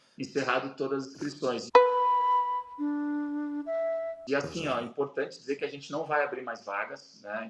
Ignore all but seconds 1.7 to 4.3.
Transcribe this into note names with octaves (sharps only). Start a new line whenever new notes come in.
B4 B5
D4
E5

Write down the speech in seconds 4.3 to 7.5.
E assim, ó, é importante dizer que a gente não vai abrir mais vagas, né?